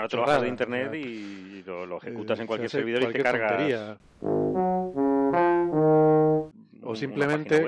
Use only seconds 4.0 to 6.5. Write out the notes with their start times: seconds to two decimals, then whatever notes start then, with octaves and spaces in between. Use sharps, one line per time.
4.22 G#1
4.54 F#3
4.95 C#3
5.33 F3
5.73 D#3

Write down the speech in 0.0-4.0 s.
lo chorrada, de internet y lo, lo ejecutas Eh, en cualquier servidor y te cargas.